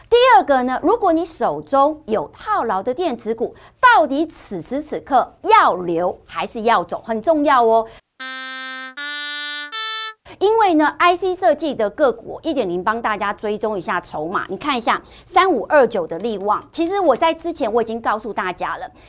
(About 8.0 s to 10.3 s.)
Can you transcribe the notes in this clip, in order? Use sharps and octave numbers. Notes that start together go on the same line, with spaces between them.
C4
D4
A4